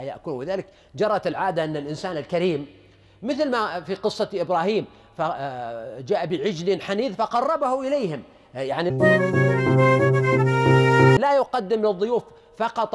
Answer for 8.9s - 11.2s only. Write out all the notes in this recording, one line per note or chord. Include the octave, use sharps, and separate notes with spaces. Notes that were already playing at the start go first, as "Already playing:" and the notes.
Already playing: C3
F#3 D#5
C5
C#5
C3 C#5
A#4
C5
C3
C5
C3 C#5
C#5
C5
C3
A4
A#4
C3
C3